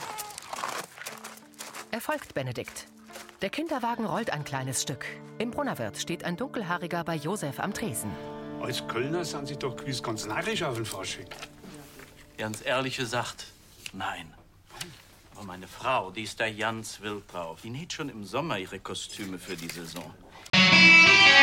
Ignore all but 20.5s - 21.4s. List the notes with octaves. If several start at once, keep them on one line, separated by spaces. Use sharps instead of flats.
F#3
E4
G4
C#4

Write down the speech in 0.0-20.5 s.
Er folgt Benedikt. Der Kinderwagen rollt ein kleines Stück. Im Brunnerwirt steht ein Dunkelhaariger bei Josef am Tresen. Als Kölner sind Sie doch gewiss ganz narrisch auf den Fasching. Ganz ehrlich gesagt, nein. Aber meine Frau, die ist da ganz wild drauf. Die näht schon im Sommer ihre Kostüme für die Saison.